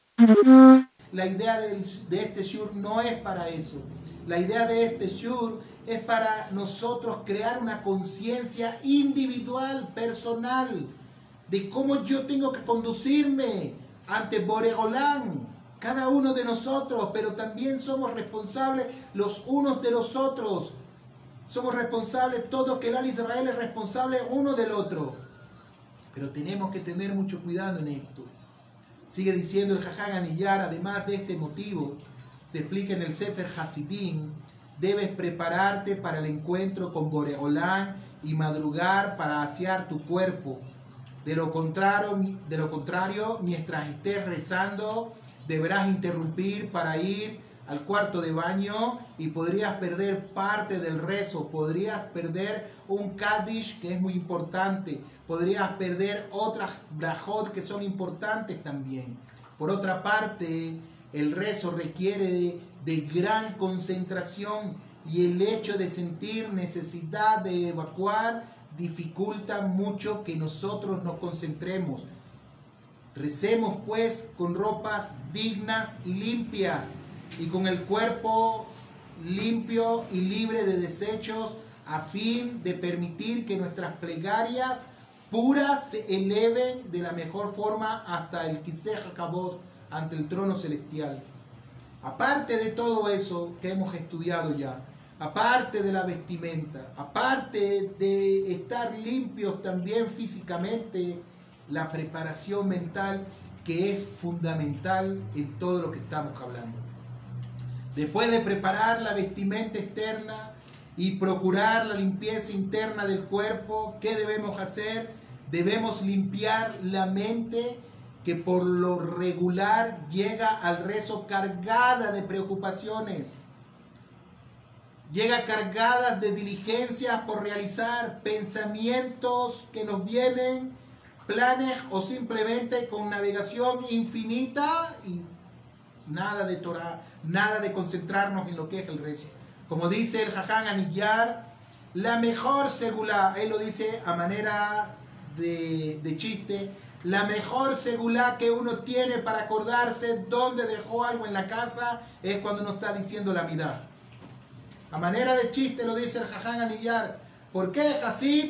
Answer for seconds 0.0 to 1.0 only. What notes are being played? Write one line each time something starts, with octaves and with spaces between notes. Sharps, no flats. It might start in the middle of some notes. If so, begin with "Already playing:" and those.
A#3
A3
G#4
C4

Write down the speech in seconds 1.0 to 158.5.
La idea de, este shur no es para eso. La idea de este shur es para nosotros crear una conciencia individual, personal, de cómo yo tengo que conducirme ante Boregolán, cada uno de nosotros, pero también somos responsables los unos de los otros. Somos responsables todos, que el Israel es responsable uno del otro. Pero tenemos que tener mucho cuidado en esto. Sigue diciendo el Jaján además de este motivo, se explica en el Sefer Hasidim, debes prepararte para el encuentro con Boreolán y madrugar para asear tu cuerpo. De lo contrario, de lo contrario mientras estés rezando, deberás interrumpir para ir al cuarto de baño y podrías perder parte del rezo, podrías perder un Kaddish que es muy importante, podrías perder otras brajot que son importantes también. Por otra parte, el rezo requiere de, gran concentración y el hecho de sentir necesidad de evacuar dificulta mucho que nosotros nos concentremos. Recemos pues con ropas dignas y limpias y con el cuerpo limpio y libre de desechos a fin de permitir que nuestras plegarias puras se eleven de la mejor forma hasta el Kisej Kabot, ante el trono celestial. Aparte de todo eso que hemos estudiado ya, aparte de la vestimenta, aparte de estar limpios también físicamente, la preparación mental que es fundamental en todo lo que estamos hablando. Después de preparar la vestimenta externa y procurar la limpieza interna del cuerpo, ¿qué debemos hacer? Debemos limpiar la mente que por lo regular llega al rezo cargada de preocupaciones, llega cargada de diligencias por realizar, pensamientos que nos vienen, planes o simplemente con navegación infinita y nada de Torah, nada de concentrarnos en lo que es el rezo. Como dice el Jaján Anillar, la mejor segula, él lo dice a manera de, de chiste, la mejor segula que uno tiene para acordarse dónde dejó algo en la casa es cuando uno está diciendo la mitad. A manera de chiste lo dice el Jaján Anillar. ¿Por qué es así?